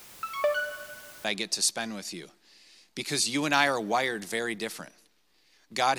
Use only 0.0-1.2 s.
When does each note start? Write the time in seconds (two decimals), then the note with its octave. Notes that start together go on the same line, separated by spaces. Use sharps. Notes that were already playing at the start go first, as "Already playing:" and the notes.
0.23 E6
0.33 C#6
0.44 D5
0.54 F#6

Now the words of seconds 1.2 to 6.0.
I get to spend with you, because you and I are wired very different. God